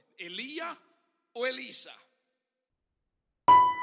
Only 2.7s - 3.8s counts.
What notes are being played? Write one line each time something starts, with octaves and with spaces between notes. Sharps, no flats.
B5